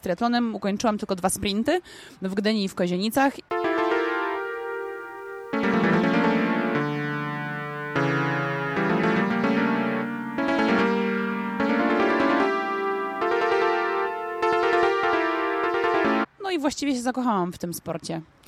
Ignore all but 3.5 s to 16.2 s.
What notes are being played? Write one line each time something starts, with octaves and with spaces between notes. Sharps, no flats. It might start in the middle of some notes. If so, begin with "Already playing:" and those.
F4 A4
E4 G4
F4 A4
G4 A#4
A3 C#4
G3 A#3
F3 A3
E3 G3
F3 A3
A3 C#4
A#3 D4
A3 C#4
D3
C#3 E3
E3 G3
F3 A3
F3 A3
G3 A#3
G3 A#3
A3 C#4
A#3 D4
C#4 E4
C#4 E4
A3 C#4
G3 A#3
G3 A#3
A3 C#4
A#3 D4
D4 F4
F4 A4
E4 G4
E4 G4
C#4 E4
D4 F4
E4 G4
F4 A4
G4 A#4
F4 A4
G4 A#4
F4 A4
F4 A4
F4 A4
G4 A#4
F4 A4
G4 A#4
F4 A4
E4 G4
F4 A4
G4 A#4
F4 A4
E4 G4
A3 C#4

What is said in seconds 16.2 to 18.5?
No i właściwie się zakochałam w tym sporcie.